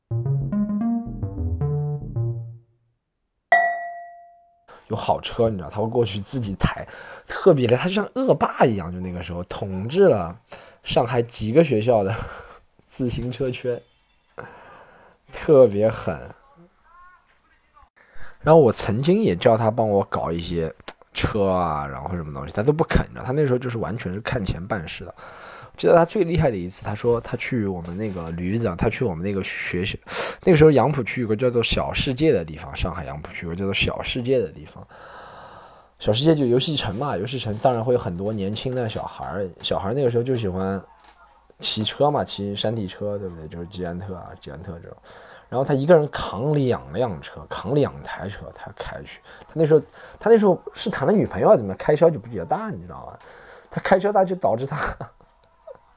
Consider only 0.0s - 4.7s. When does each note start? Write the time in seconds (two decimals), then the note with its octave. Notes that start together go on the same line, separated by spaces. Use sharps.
0.11 A#2
0.25 C#3
0.41 F#1
0.52 G#3
0.69 G#3
0.81 A#3
1.06 E1
1.22 G2
1.38 E2
1.61 D3
2.01 E1
2.16 A#2
3.52 F5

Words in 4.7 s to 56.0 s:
有好车，你知道？他会过去自己抬，特别的，他就像恶霸一样，就那个时候统治了上海几个学校的自行车圈，特别狠。然后我曾经也叫他帮我搞一些车啊，然后什么东西，他都不肯的。他那时候就是完全是看钱办事的。记得他最厉害的一次，他说他去我们那个驴子，他去我们那个学校，那个时候杨浦区有个叫做小世界的地方，上海杨浦区有个叫做小世界的地方，小世界就游戏城嘛，游戏城当然会有很多年轻的小孩儿，小孩儿那个时候就喜欢骑车嘛，骑山地车，对不对？就是捷安特啊，捷安特这种，然后他一个人扛两辆车，扛两台车，他开去，他那时候他那时候是谈了女朋友，怎么开销就比较大，你知道吗？他开销大就导致他。